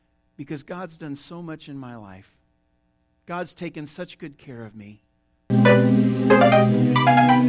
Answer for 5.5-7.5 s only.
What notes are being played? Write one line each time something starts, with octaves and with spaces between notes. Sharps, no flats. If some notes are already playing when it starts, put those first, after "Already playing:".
Already playing: B2 G#3 C4 G4
B4 D5
G#4 C5
D5 F5
D#5 G5
C3 D#3 B3
B5 D6
F5 G#5
F5 G#5
G5 B5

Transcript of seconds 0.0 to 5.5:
Because God's done so much in my life. God's taken such good care of me.